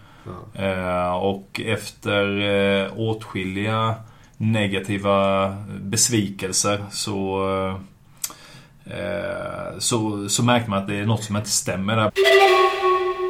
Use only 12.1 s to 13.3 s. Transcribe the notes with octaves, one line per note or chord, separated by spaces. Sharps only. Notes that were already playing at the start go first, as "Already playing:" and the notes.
G4
E5
G4
G5
F#4